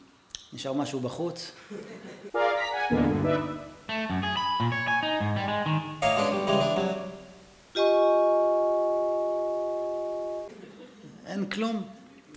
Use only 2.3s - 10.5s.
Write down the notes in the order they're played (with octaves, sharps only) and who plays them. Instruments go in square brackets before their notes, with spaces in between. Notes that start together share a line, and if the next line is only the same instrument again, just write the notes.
[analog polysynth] F4 G#4 A#4 D5 F5
A#5 B6
F#5 G#5
E2 A#2 D3 G#3 A#3 B3
D2 G2 A#2 D3
D#4 B4 D5 E5
[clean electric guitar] A3
F#2
G#4
B5
A#2
C#5
G#5
D#4
G#2
G3
G#3
D#3
[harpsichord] A2 A#3 C#5 D#5 F5
B2 G#3 C#4 D4
B1 G3
C#3 E3 G3 G#3
E3 D4
C2 F#3
[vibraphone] F4 G4 D#5 G#5 C#6